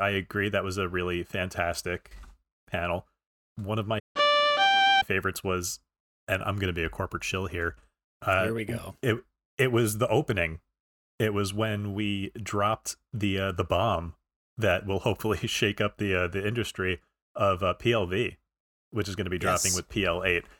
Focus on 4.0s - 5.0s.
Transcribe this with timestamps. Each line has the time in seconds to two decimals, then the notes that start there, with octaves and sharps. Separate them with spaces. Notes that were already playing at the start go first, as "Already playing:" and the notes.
4.17 D5
4.59 G5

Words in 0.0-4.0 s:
I agree. That was a really fantastic panel. One of my